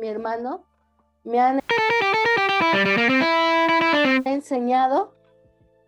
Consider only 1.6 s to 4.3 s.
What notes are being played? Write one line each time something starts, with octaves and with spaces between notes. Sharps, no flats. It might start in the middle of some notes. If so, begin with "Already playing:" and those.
A#4
A4
A#4
G4
A4
A#4
G4
G4
E4
G3
G3
A#3
C4
E4
E4
E4
D4
C4